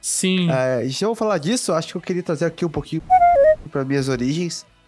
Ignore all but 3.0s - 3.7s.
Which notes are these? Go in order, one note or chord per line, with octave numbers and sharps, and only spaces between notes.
F#5
F5
C#5
D#5